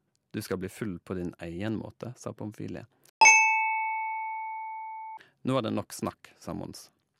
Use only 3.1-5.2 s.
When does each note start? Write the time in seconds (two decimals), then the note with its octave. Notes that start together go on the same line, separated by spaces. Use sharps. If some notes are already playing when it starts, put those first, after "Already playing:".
3.21 A5 C#7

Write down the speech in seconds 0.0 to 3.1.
Du skal bli full på din egen måte, sa Pomfilie.